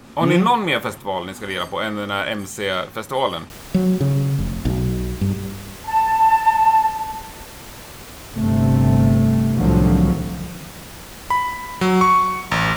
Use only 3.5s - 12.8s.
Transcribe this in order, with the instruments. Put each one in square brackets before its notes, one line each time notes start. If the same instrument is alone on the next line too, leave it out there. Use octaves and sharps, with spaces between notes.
[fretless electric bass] F#3
C#3
F1
B1
G2
[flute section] A5
[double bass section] G1 C3 A3
C2 A2 D3 D#3 F3 F#3
[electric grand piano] B5
F#3
C#6
A1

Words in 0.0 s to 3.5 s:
Har Mm. ni någon mer festival ni ska lira på än den här MC-festivalen?